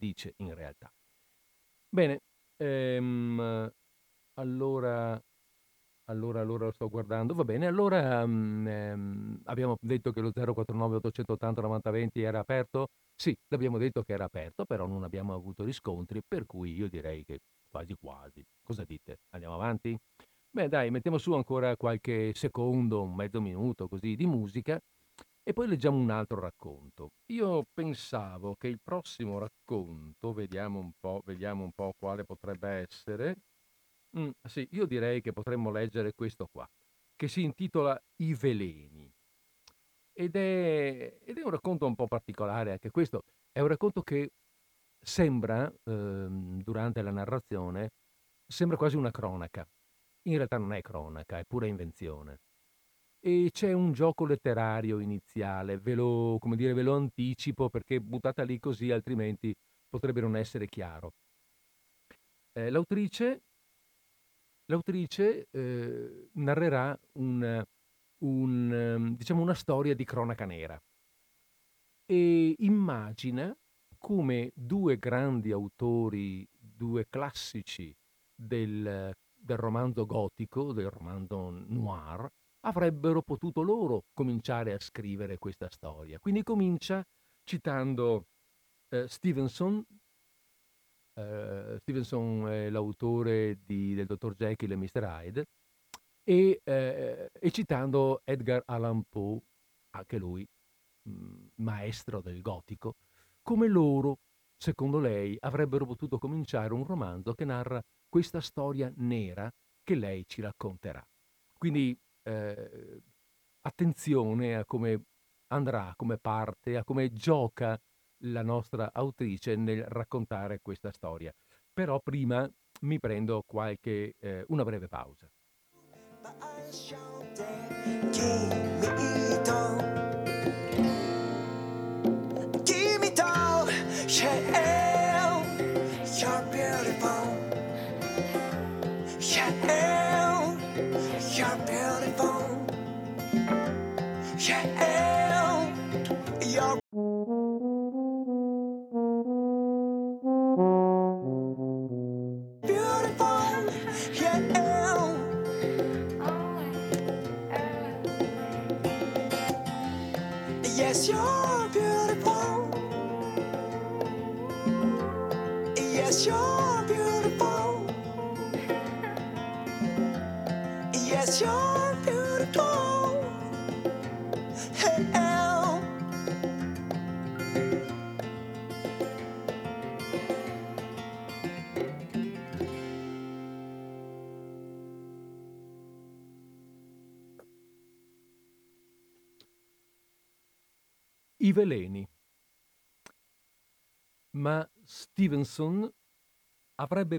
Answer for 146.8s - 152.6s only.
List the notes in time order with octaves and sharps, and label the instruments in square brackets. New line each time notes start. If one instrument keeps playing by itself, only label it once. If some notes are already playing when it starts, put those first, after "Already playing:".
[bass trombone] G#3
A#3
B3
C4
B3
A#3
B3
C4
F#3
C3
C3
B2